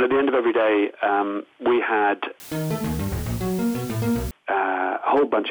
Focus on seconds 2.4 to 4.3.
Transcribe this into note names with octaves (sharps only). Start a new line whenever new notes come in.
D#3
A3
D#2
G2
D#1
A#1
F#3
A#3
B2
A2
A#3
B1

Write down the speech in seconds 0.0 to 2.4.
at the end of every day, um, we had